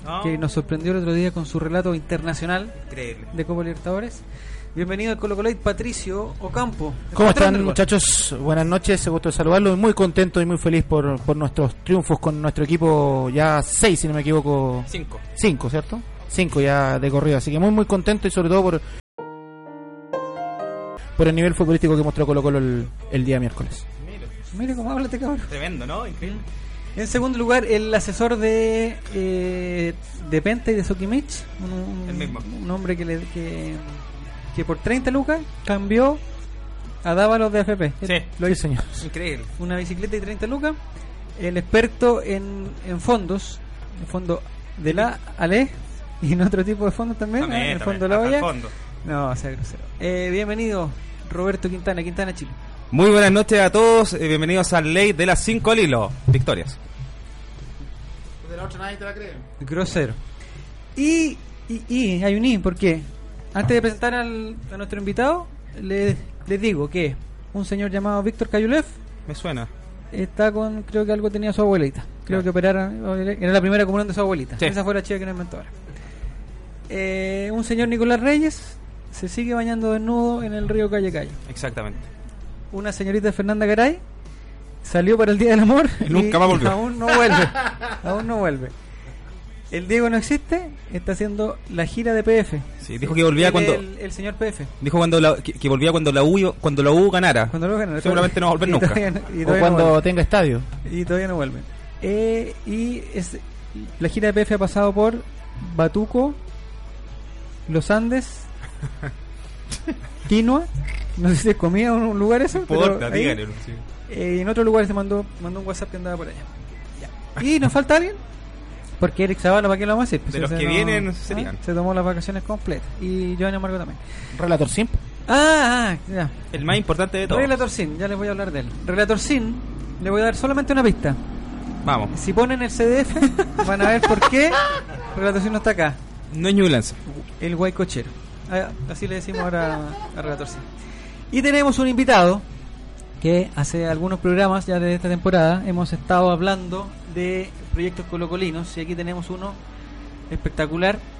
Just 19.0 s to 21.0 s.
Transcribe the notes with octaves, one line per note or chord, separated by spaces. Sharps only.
D#3 A#4
D4
D#3 C5
F5
G3 D#5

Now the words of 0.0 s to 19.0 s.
No. que nos sorprendió el otro día con su relato internacional Increíble. de Copa Libertadores. Bienvenido al Colo Colate, Patricio Ocampo. ¿Cómo están muchachos? Buenas noches, he gusto de saludarlos. Muy contento y muy feliz por, por nuestros triunfos con nuestro equipo, ya seis si no me equivoco, Cinco. cinco, ¿cierto? Cinco ya de corrido, así que muy muy contento y sobre todo por,